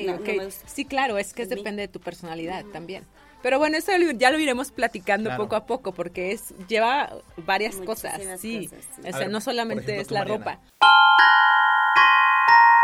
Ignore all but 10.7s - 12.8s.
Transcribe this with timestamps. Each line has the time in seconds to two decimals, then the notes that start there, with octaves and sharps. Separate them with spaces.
10.82 G#5 A5 C6 F6 G7
11.18 B5 F#6 G#6 A#6
11.96 C6 C#6 G#6 A#6 B6 D#7
12.48 A#5 A#6